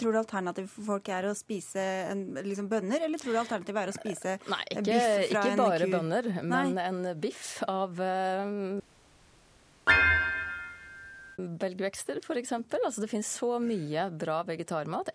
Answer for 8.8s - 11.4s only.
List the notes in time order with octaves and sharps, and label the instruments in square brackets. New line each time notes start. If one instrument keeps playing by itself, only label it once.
[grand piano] F6 G6 A6 C7 D#7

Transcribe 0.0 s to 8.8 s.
Tror du alternativet for folk er å spise en, liksom bønner, eller tror du alternativet er å spise Nei, ikke, biff fra ikke en bare bønner, men Nei. en biff av uh,